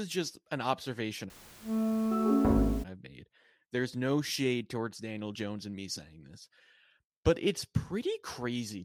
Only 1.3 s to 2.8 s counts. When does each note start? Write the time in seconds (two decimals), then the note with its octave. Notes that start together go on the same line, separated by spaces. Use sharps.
1.59 A3
2.11 F#4 E6
2.25 C#4 F#4 G#4
2.45 G#1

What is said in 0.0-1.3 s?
is just an observation